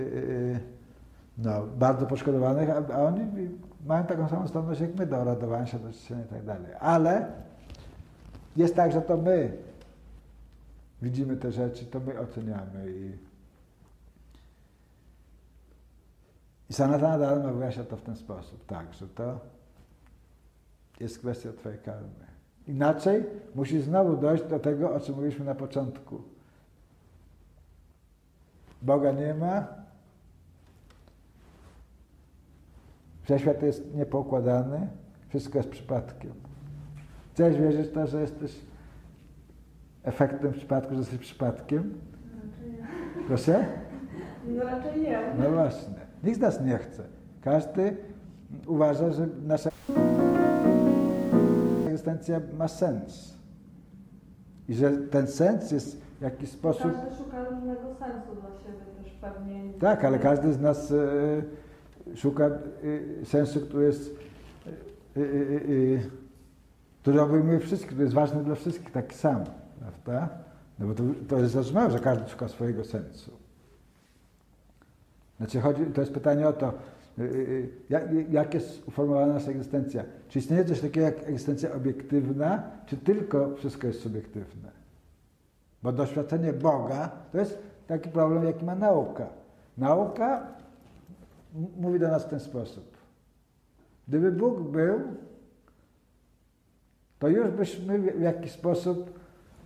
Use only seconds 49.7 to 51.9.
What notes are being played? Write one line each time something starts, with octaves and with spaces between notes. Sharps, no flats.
C#4
A#2 F3 B3 D#4
C#4 F4
F4
D#4
B2 F#3 A#3 D#4
C#4
C#4
A#2 F3 G#3 B3 D#4